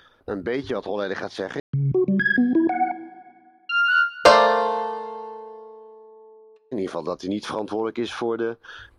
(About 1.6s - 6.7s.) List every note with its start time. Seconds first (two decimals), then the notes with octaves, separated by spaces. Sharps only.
1.73 C#3
1.94 F#4
2.08 G3
2.20 G#6
2.38 B3
2.55 E4
2.69 F#5
3.69 F6
3.88 F#6
4.25 A3 A#4 C5 D5 F5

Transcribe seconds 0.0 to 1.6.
een beetje wat Holleder gaat zeggen.